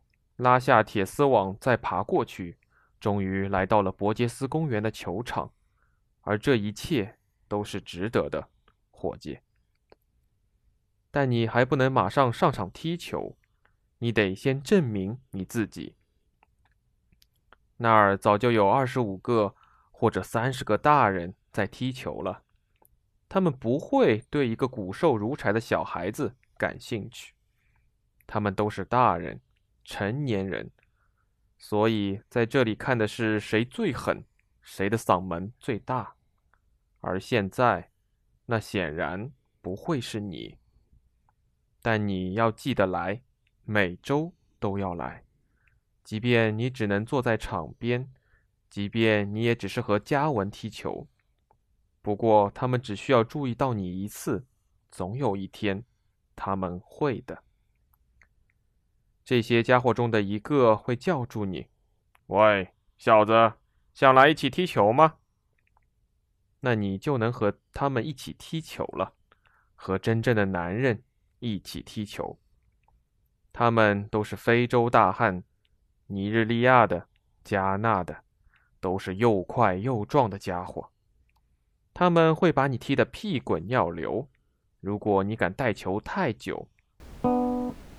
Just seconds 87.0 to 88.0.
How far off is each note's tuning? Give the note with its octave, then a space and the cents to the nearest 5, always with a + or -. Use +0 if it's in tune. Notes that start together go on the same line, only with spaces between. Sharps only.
B3 +0 D4 +0